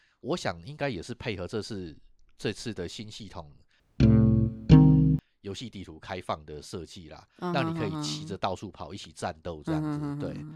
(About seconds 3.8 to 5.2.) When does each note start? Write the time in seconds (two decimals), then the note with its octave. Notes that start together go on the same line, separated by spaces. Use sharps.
4.00 C2 A2
4.69 C2 D#3 C4